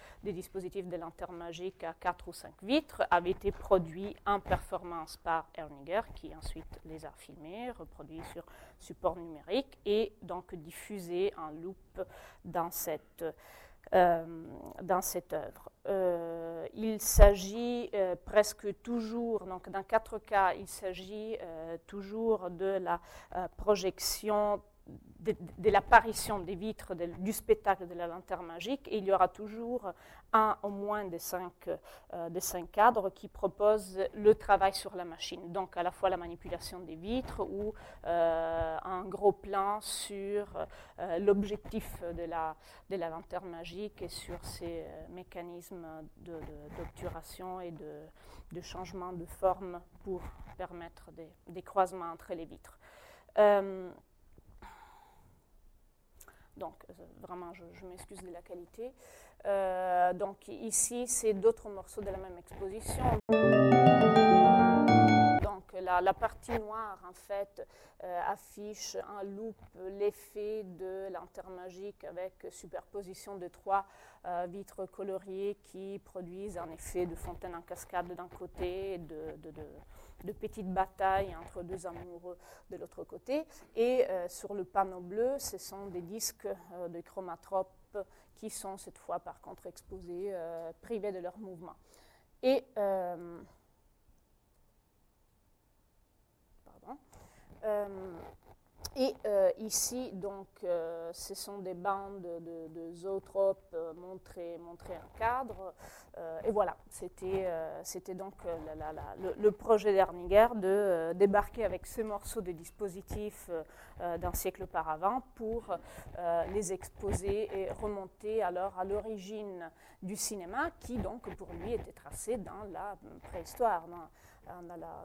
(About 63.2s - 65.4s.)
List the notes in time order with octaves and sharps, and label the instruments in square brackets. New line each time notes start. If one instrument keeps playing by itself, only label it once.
[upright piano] A3 [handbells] D5
[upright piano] C3
[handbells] D#5
[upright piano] C3
[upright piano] C4 [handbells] F#5
[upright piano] D#3 [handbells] D#5
[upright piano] A3 [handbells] D#5
[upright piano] A3 [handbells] G5
[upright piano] F#3
A#3
A#3
D4
[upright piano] A2 [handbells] F#5
[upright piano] D4
[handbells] F#5
[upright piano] D4